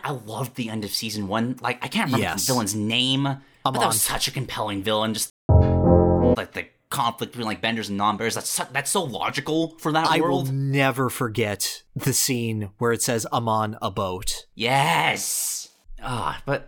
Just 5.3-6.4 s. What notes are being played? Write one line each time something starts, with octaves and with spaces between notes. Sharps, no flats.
F1
F2 F3
B2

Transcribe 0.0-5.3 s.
I loved the end of season one. Like I can't remember Yes. the villain's name, but that was such a compelling villain. Just